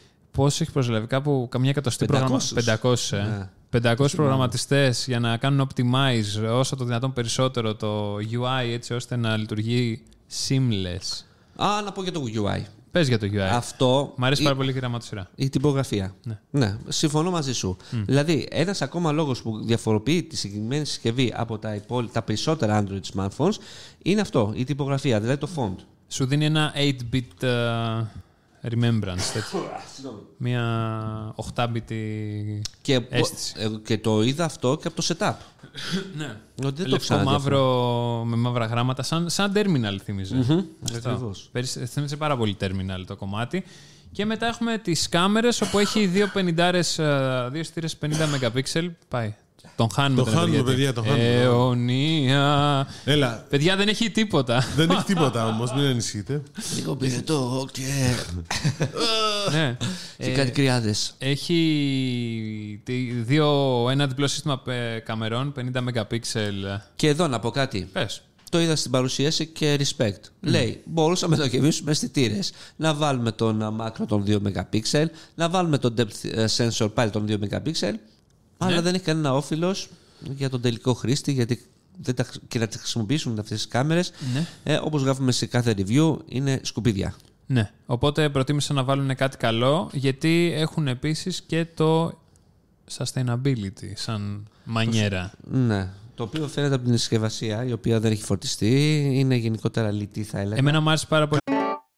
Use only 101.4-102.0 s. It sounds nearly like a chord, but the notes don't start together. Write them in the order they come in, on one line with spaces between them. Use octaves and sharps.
C#4 A3 G3 G4